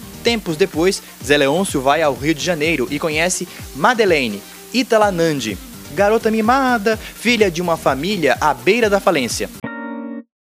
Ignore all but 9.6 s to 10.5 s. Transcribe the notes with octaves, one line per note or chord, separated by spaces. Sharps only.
A#3 C#4 D4 A#5 F6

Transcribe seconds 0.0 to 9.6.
Tempos depois, Zé Leôncio vai ao Rio de Janeiro e conhece Madeleine, Italanandi, garota mimada, filha de uma família à beira da falência.